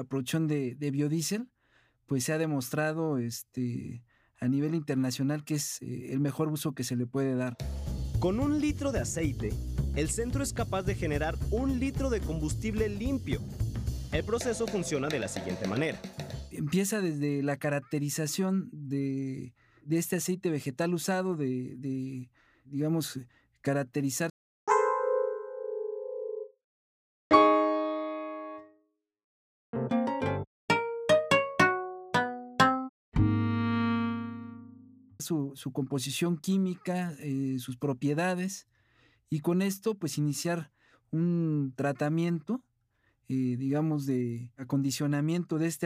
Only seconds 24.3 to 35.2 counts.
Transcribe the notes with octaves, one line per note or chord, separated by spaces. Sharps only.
G#4 A4 B4 C5
D#4 G#4 C#6
C3 A3 A#3
A#3 C4
C#4 C5 A#5
G1 G3 C4 C#4 A4
A#4
D#5
C#5
F#4
B3
C4
G#2 A#3 C4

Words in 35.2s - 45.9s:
su, composición química, eh, sus propiedades, y con esto pues iniciar un tratamiento, eh, digamos, de acondicionamiento de este